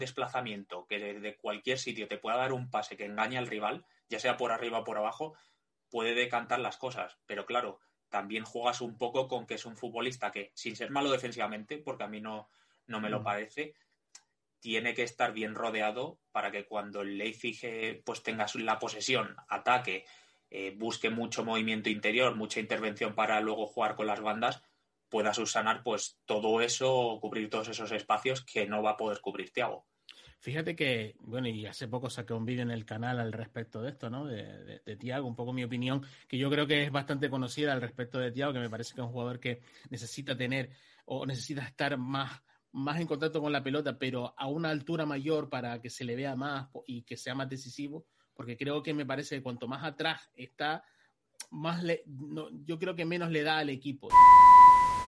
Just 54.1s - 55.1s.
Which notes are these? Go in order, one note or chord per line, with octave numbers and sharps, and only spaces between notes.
B5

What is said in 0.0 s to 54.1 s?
desplazamiento, que desde cualquier sitio te pueda dar un pase que engañe al rival, ya sea por arriba o por abajo, puede decantar las cosas. Pero claro, también juegas un poco con que es un futbolista que, sin ser malo defensivamente, porque a mí no, no me lo mm. parece, tiene que estar bien rodeado para que cuando el Leipzig eh, pues tenga la posesión, ataque, eh, busque mucho movimiento interior, mucha intervención para luego jugar con las bandas, pueda subsanar pues todo eso, cubrir todos esos espacios que no va a poder cubrir Tiago. Fíjate que, bueno, y hace poco saqué un vídeo en el canal al respecto de esto, ¿no? De, de, Tiago, un poco mi opinión, que yo creo que es bastante conocida al respecto de Tiago, que me parece que es un jugador que necesita tener o necesita estar más, más en contacto con la pelota, pero a una altura mayor para que se le vea más y que sea más decisivo, porque creo que me parece que cuanto más atrás está, más le, yo creo que menos le da al equipo.